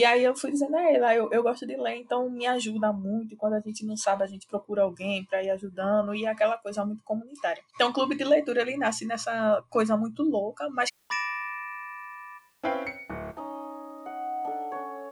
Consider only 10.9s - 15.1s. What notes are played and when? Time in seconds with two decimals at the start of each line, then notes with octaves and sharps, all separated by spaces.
11.10 B5 D6 A6 A#6 D7 E7
12.63 C4 C#4 E4 B4 F5 G5
12.87 C#7
13.09 D1
13.37 C#4 D#4 D#5 A#5
14.06 F#5
14.45 D4 A4
14.72 C#4 C#5